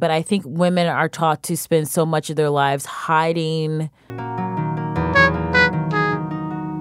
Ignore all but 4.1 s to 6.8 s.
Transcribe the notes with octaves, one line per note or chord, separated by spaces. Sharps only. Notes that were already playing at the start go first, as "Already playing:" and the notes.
Already playing: A#2 C#4 F#4
A#3
F#3
D#3
A#3
E2
E2 C#5
A#3
F#3 B4
D#3
D#4 G#4
D#3
D#4
F#4